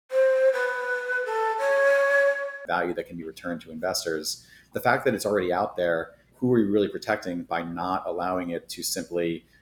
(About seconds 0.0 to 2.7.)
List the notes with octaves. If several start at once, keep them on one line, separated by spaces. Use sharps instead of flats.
C5
B4
A4
C#5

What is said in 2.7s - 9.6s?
value that can be returned to investors. The fact that it's already out there, who are you really protecting by not allowing it to simply